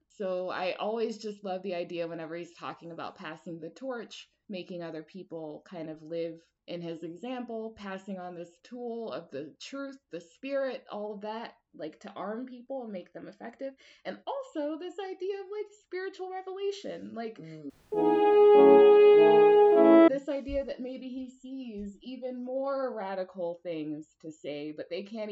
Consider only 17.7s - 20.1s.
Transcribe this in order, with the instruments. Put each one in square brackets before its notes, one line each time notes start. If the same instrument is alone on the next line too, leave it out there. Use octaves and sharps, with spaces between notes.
[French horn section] E3 B3 D#4 G#4
A2 F#3 C#4
D#3 A3 D#4
E3 A3 C#4 E4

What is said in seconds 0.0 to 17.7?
So I always just love the idea whenever he's talking about passing the torch, making other people kind of live in his example, passing on this tool of the truth, the spirit, all of that, like to arm people and make them effective. And also this idea of like spiritual revelation, like Mm.